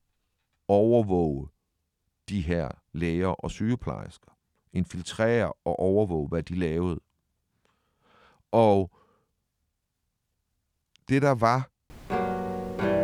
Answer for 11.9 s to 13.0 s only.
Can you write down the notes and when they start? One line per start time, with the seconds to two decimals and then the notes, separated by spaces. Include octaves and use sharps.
12.10 G2 F#3 A#3
12.79 G2 E3 G3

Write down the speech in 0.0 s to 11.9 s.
overvåge de her læger og sygeplejersker. Infiltrere og overvåge, hvad de lavede. Og det, der var